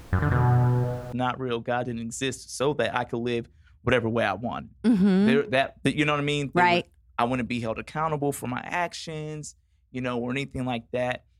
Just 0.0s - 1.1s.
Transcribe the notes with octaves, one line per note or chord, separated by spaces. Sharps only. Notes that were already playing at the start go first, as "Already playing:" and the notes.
F#2
D3
B2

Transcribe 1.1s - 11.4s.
not real, God didn't exist, so that I could live whatever way I wanted. mm-hmm. There, that, that you know what I mean? There right I wouldn't be held accountable for my actions, you know, or anything like that.